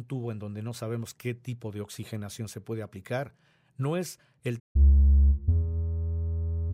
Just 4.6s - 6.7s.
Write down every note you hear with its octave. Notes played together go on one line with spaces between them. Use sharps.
C#2
E2